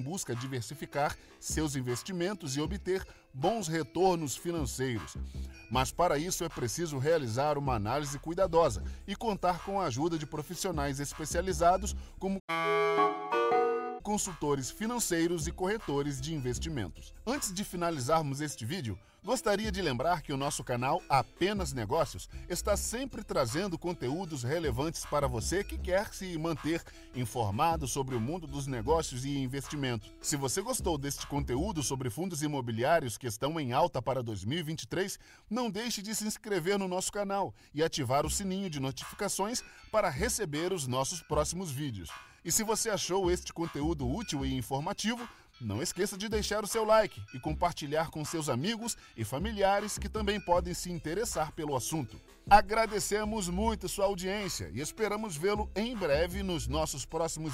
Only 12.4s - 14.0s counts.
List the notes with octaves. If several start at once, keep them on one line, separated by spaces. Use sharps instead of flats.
E3
G#4
D4 F#5 C#6
D4 F4 A#4 A#5
B3 G#4 A4 F#5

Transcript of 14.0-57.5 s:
consultores financeiros e corretores de investimentos. Antes de finalizarmos este vídeo, gostaria de lembrar que o nosso canal Apenas Negócios está sempre trazendo conteúdos relevantes para você que quer se manter informado sobre o mundo dos negócios e investimento. Se você gostou deste conteúdo sobre fundos imobiliários que estão em alta para 2023, não deixe de se inscrever no nosso canal e ativar o sininho de notificações para receber os nossos próximos vídeos. E se você achou este conteúdo útil e informativo, não esqueça de deixar o seu like e compartilhar com seus amigos e familiares que também podem se interessar pelo assunto. Agradecemos muito sua audiência e esperamos vê-lo em breve nos nossos próximos